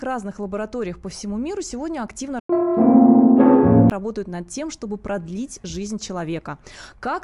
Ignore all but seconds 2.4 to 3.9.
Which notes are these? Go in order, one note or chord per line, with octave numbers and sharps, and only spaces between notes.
F4 E5
A3 A#3 C4 D#4 F4
C4 C#4 G#4 B4 C#5 A5
E2 A2 F3 A#3 C#4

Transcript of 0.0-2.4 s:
разных лабораториях по всему миру сегодня активно